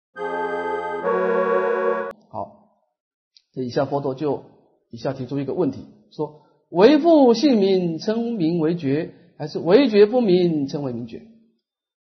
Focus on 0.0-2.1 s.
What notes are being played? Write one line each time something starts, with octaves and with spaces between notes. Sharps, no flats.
F2 F3 G#4 G6
F#3 A3 F#4 A#4 B4 C#5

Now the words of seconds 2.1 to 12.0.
好，这以下佛陀就以下提出一个问题，说为复姓名称名为觉，还是为觉不明称为明觉？